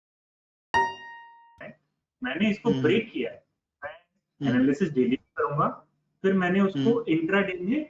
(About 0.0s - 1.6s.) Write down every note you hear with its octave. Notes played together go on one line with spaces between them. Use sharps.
A#5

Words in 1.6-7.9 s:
है मैंने इसको हम्म। ब्रेक किया है हम्म। एनालिसिस डेली करूँगा। फिर मैंने उसको इंट्राडे में